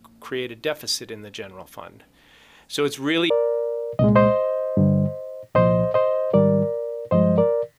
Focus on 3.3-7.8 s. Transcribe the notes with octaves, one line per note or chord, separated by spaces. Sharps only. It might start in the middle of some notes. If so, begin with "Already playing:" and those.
Already playing: A#4 D5
C2 A#2 G#3 D#5
C5 D#5
G2 D3 G3
C2 A#2 F3 C5 D#5
C5 D#5
G#2 D#3 G3 A#4 D5
G2 F3 G#3 C5 D#5
A#4 D5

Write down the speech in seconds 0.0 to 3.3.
create a deficit in the general fund. So it's really